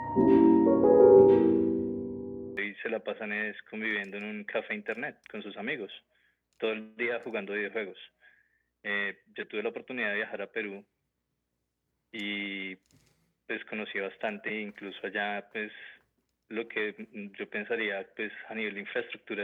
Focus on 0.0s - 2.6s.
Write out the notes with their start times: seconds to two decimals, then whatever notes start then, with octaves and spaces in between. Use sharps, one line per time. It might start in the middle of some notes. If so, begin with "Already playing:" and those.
Already playing: A#5
0.16 G3 A#3 C#4 E4
0.66 A#4 C#5
0.83 G#4 B4
1.00 G4 A#4
1.16 G3 B3 E4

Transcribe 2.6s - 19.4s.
y se la pasan es conviviendo en un café internet con sus amigos, todo el día jugando videojuegos. Eh, yo tuve la oportunidad de viajar a Perú y pues conocí bastante, incluso allá pues lo que yo pensaría pues a nivel de infraestructura